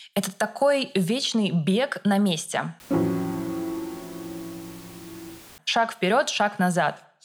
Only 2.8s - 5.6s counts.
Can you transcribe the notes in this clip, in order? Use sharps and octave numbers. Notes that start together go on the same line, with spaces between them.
F2 A2 E3 F#3 C#4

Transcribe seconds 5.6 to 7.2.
Шаг вперед, шаг назад.